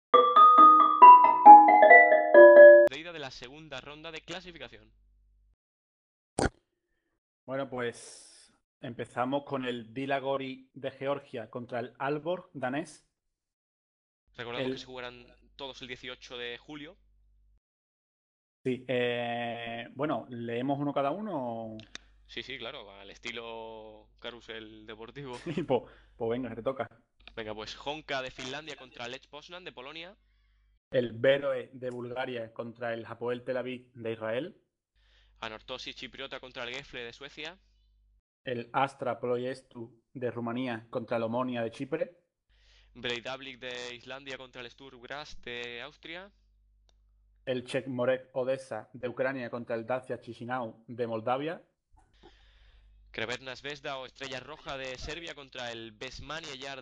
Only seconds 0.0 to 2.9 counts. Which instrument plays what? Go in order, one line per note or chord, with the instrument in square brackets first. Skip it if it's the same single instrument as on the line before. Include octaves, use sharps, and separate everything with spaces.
[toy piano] B4 D6
D#6
D#4 D#6
D6
F#4 B5
A#5
D#4 G#5
F#5
D#5
B4 F5
D#5
F4 D5
D5